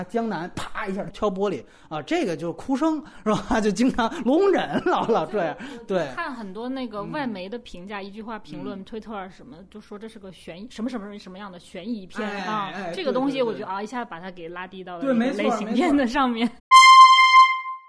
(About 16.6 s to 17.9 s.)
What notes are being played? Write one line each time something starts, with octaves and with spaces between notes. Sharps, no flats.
C6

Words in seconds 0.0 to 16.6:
江南，啪一下敲玻璃啊！这个就是哭声是吧？就经常聋人老老这样。对，看很多那个外媒的评价，一句话评论，推特什么就说这是个悬疑，什么什么什么样的悬疑片啊？这个东西我觉得啊，一下把它给拉低到了类型片的上面。